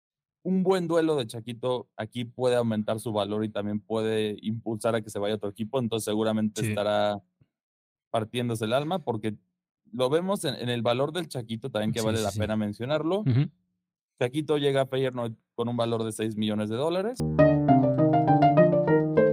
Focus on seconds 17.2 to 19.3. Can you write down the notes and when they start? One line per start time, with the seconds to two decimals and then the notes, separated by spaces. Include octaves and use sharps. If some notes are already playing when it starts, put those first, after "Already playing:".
Already playing: D#2
17.38 D3 D#5
17.68 C3 F5
17.83 D5
17.98 D#3 D#5
18.13 F5
18.28 D3 G5
18.42 F5
18.57 F3 D#5
18.72 D5
18.87 D#3 A#4
19.17 A3 C5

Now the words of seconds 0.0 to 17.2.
un buen duelo de Chaquito aquí puede aumentar su valor y también puede impulsar a que se vaya a otro equipo, entonces seguramente estará partiéndose el alma porque lo vemos en, el valor del Chaquito también que vale la pena mencionarlo. Chaquito llega a Feyenoord con un valor de 6 millones de dólares.